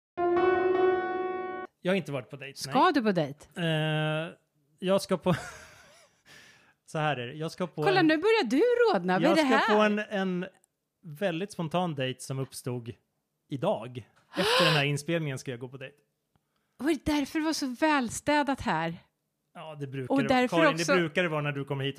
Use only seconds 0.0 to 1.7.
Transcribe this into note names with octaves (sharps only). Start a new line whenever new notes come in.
F4
F#4
F#4
F#4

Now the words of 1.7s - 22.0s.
Jag har inte varit på dejt, Ska du på dejt? nej. Eh, jag ska på... så här är det, jag ska på... Kolla en, nu börjar du rodna. Vad är Jag det ska här? på en, en väldigt spontan dejt som uppstod idag. Efter den här inspelningen ska jag gå på dejt. Och det är därför det var så välstädat här. Ja, det brukar Och det Karin, också- det brukar det vara när du kommer hit